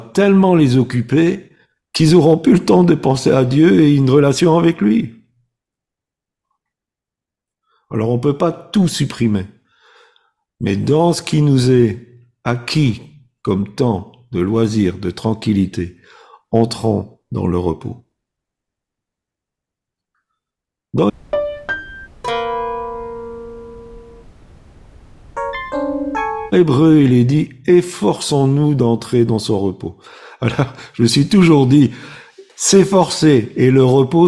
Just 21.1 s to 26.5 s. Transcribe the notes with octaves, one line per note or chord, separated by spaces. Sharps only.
D5
G6
A#3 B4
A#4 C#5
C6 A6
C#4 D4 C5
A4 G#5 C#6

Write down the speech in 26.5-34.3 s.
Hébreu, il est dit, efforçons-nous d'entrer dans son repos. Alors, je me suis toujours dit, s'efforcer et le repos,